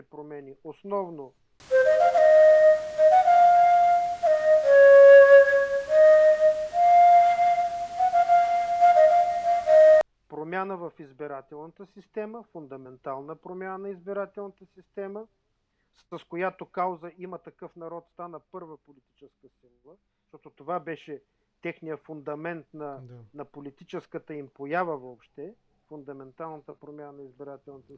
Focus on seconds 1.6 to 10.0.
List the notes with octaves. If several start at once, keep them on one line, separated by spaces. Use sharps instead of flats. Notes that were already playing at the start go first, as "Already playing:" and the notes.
C5
D#5
F5
F5
D#5
D#5
F#5
F5
F5
D#5
C#5
D#5
F5
F#5
F5
F5
F5
D#5
F5
F5
D#5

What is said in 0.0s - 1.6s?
промени, основно